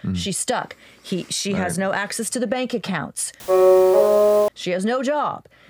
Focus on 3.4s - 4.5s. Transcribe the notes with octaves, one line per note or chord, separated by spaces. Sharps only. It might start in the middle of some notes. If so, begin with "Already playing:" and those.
F#3
G#3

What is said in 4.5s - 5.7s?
She has no job.